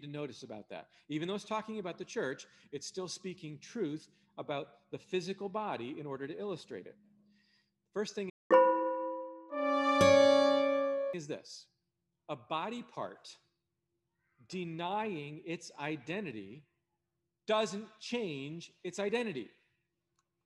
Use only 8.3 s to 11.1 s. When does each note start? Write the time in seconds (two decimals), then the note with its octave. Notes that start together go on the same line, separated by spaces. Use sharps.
8.51 E4 C5 B5
9.52 C#4 D5
10.01 C#5